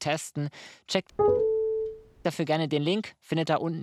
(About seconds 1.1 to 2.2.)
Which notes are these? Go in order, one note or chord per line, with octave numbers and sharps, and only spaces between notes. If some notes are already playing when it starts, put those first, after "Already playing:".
G#4
B4
A4